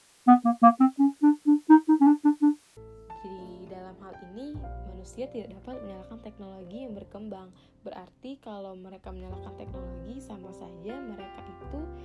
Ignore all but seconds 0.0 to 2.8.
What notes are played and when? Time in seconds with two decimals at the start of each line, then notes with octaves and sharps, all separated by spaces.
0.28 B3
0.45 A#3
0.63 A#3
0.80 C4
0.99 C#4
1.23 D4
1.47 D4
1.70 D#4
1.89 D#4
2.01 C#4
2.07 D4
2.24 D4
2.42 D4